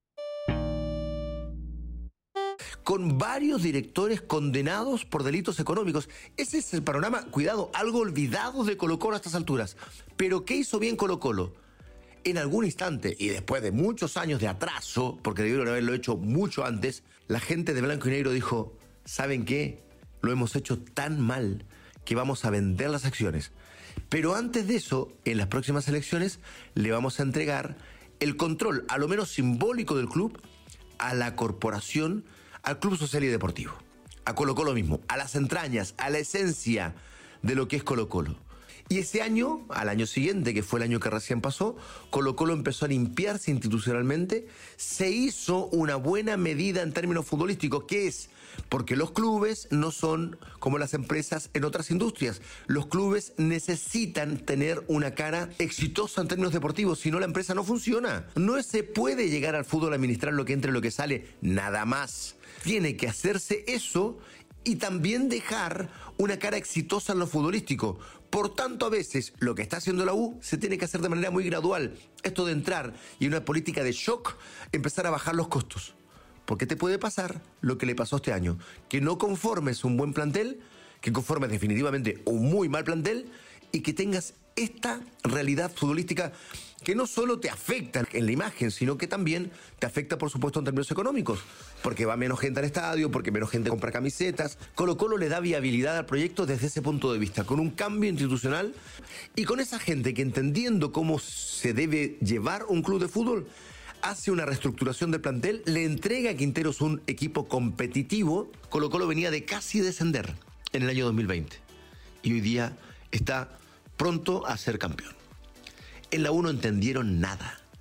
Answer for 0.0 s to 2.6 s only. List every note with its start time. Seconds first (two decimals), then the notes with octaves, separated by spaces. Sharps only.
0.18 D5
0.48 A#1 A#2 D#3
2.36 G4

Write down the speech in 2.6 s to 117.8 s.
con varios directores condenados por delitos económicos. Ese es el panorama, cuidado, algo olvidado de Colo Colo a estas alturas. Pero ¿qué hizo bien Colo Colo? En algún instante, y después de muchos años de atraso, porque debieron haberlo hecho mucho antes, la gente de Blanco y Negro dijo, ¿saben qué? Lo hemos hecho tan mal que vamos a vender las acciones. Pero antes de eso, en las próximas elecciones, le vamos a entregar el control, a lo menos simbólico del club, a la corporación, al Club Social y Deportivo. A Colo Colo mismo, a las entrañas, a la esencia de lo que es Colo Colo. Y ese año, al año siguiente, que fue el año que recién pasó, Colo Colo empezó a limpiarse institucionalmente, se hizo una buena medida en términos futbolísticos, que es porque los clubes no son como las empresas en otras industrias. Los clubes necesitan tener una cara exitosa en términos deportivos, si no la empresa no funciona. No se puede llegar al fútbol a administrar lo que entra y lo que sale, nada más. Tiene que hacerse eso y también dejar una cara exitosa en lo futbolístico. Por tanto, a veces lo que está haciendo la U se tiene que hacer de manera muy gradual. Esto de entrar y una política de shock, empezar a bajar los costos. Porque te puede pasar lo que le pasó este año, que no conformes un buen plantel, que conformes definitivamente un muy mal plantel y que tengas esta realidad futbolística que no solo te afecta en la imagen, sino que también te afecta, por supuesto, en términos económicos, porque va menos gente al estadio, porque menos gente compra camisetas. Colo Colo le da viabilidad al proyecto desde ese punto de vista, con un cambio institucional y con esa gente que entendiendo cómo se debe llevar un club de fútbol, hace una reestructuración del plantel, le entrega a Quinteros un equipo competitivo. Colo Colo venía de casi descender en el año 2020 y hoy día está pronto a ser campeón. En la 1 entendieron nada,